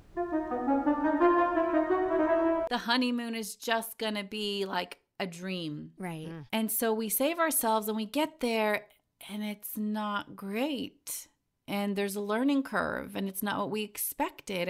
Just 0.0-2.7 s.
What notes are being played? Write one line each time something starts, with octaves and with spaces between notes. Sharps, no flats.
F4
D#4
B3
C#4
D4
D#4
F4
F4
E4
D#4
F#4
E4
D#4
E4